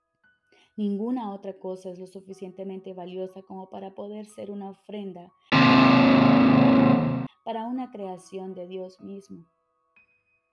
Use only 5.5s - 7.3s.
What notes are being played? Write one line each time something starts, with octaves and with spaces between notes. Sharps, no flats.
D#2 C3